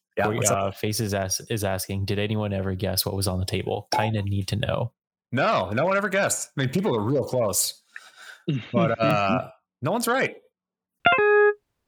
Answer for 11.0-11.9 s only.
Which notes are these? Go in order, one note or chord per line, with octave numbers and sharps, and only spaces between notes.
F5
C5
G#4